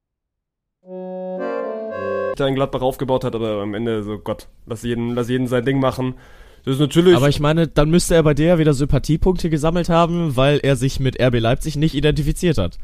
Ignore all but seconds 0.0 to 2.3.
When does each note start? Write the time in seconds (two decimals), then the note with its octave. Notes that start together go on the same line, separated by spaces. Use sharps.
0.85 F#3
1.39 A#3 C#4 C5 D5
1.61 A3
1.90 G2 C5 C#5